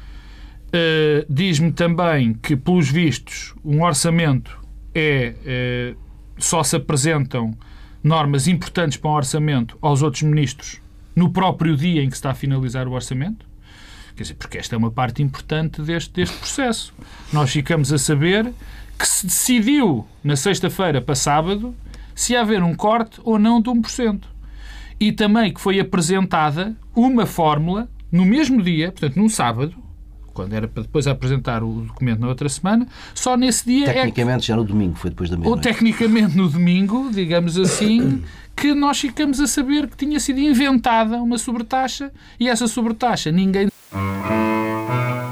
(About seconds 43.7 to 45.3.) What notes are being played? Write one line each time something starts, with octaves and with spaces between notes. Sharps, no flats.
G2
A2
B2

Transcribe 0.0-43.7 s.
Uh, Diz-me também que, pelos vistos, um orçamento é. Uh, só se apresentam normas importantes para um orçamento aos outros ministros no próprio dia em que se está a finalizar o orçamento. Quer dizer, porque esta é uma parte importante deste, deste processo. Nós ficamos a saber que se decidiu na sexta-feira para sábado se haver um corte ou não de 1%. E também que foi apresentada uma fórmula no mesmo dia, portanto, num sábado, quando era para depois apresentar o documento na outra semana, só nesse dia. Tecnicamente é já no domingo, foi depois da meia-noite. Ou tecnicamente no domingo, digamos assim, que nós ficamos a saber que tinha sido inventada uma sobretaxa e essa sobretaxa ninguém